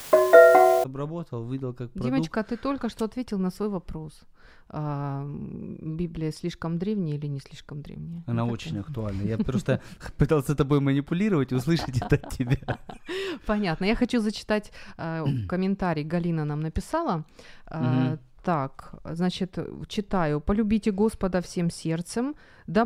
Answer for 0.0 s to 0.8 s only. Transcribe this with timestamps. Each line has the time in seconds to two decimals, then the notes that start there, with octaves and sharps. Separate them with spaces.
0.13 F#4 D#5
0.33 B4 E5
0.55 F#4 F#5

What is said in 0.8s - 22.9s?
обработал, выдал как продукт. Димочка, ты только что ответил на свой вопрос. А, Библия слишком древняя или не слишком древняя? Она Ну, очень такое. актуальна. Я просто пытался тобой манипулировать и услышать это от тебя. Понятно. Я хочу зачитать э, комментарий. Галина нам написала. Так, значит, читаю. «Полюбите Господа всем сердцем, до